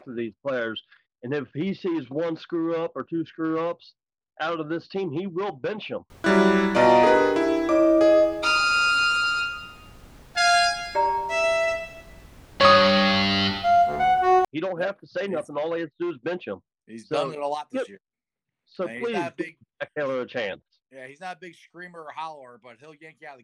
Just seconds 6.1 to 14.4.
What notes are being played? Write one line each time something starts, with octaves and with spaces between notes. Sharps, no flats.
F#3 G3 E4 B5 D6 F#6
B2 F4 D5 D#5 A#5
D4 G4 G#4 A#4 B4
E4
E4 C#5 D#5 D6
G#4 D#5
D#6 F6
F5 G#5
G4 D5 A#5
E5
G2 C#5 D#6
F5
D2
F#5
F#4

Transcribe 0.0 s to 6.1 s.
after these players, and if he sees one screw up or two screw ups out of this team, he will bench them.